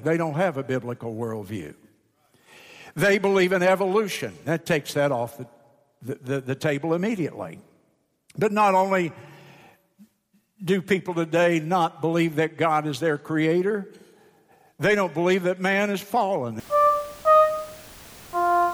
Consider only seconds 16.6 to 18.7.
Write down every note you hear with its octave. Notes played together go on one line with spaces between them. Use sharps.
D5
D#5
F4